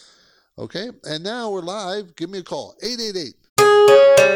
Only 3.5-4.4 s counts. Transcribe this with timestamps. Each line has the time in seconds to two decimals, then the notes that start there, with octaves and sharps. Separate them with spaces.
3.58 G#4
3.88 C#4
4.17 G3